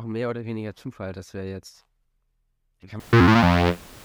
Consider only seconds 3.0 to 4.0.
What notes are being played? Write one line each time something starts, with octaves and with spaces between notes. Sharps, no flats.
A#2
F2
A2
A#2
F2